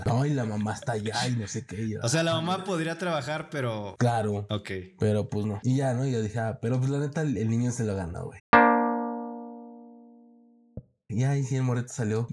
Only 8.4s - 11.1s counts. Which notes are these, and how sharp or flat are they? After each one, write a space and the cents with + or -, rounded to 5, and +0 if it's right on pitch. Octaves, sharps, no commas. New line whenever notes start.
A#3 +20 D4 +0 C5 +0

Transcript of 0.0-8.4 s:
No, y la mamá está allá y no sé qué. Y O sea, la mamá podría trabajar, pero. claro. Ok. Pero pues no. Y ya, ¿no? Y yo dije, ah, pero pues la neta, el, el niño se lo ganó, güey.